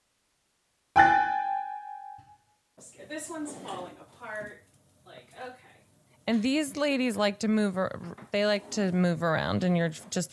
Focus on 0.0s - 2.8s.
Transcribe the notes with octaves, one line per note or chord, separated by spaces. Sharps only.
G5 G#5 F#6 A6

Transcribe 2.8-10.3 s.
scared. This one's falling apart. Like, okay. And these ladies like to move. They like to move around, and you're just